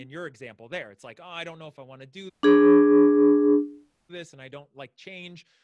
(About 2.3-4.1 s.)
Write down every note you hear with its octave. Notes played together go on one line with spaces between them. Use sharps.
D4 G#4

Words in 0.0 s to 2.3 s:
In your example there, it's like, oh, I don't know if I want to do